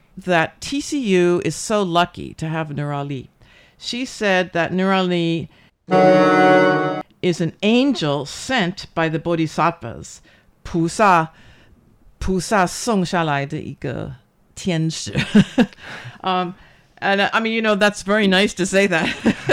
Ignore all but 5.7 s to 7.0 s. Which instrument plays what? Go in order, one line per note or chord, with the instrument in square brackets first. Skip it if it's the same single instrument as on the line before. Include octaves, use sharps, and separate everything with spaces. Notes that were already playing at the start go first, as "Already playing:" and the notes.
[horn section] D3 D#3 F#3